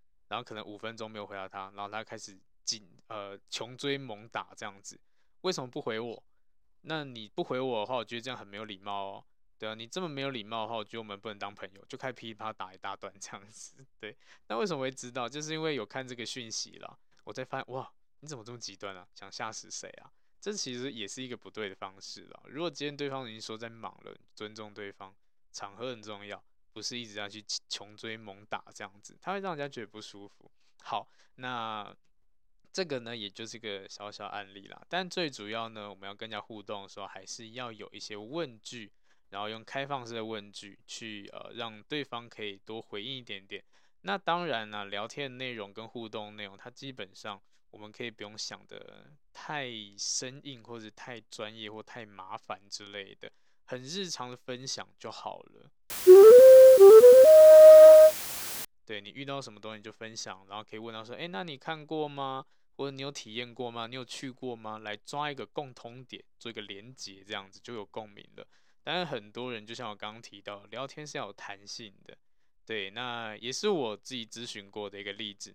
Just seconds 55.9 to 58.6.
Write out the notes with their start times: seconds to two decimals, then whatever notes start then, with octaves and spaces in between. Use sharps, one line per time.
56.07 F#4
56.15 G4
56.23 A4
56.31 B4
56.39 C5
56.79 G4
56.90 A4
57.02 B4
57.14 C5
57.25 D#5